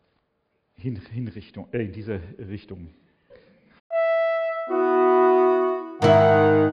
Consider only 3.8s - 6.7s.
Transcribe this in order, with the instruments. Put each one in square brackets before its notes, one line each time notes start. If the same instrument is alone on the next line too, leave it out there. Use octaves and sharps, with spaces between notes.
[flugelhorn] E5
[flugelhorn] B3 [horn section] E4 F#4
[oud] G#2 E4 [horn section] D#3 [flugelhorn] F#5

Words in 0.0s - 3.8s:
Hinrichtung, äh, in diese Richtung.